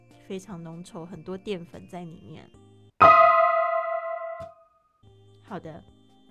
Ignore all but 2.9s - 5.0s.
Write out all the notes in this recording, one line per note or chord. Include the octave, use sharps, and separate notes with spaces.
E5 F5 C6 D#6 D#7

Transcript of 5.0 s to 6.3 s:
好的，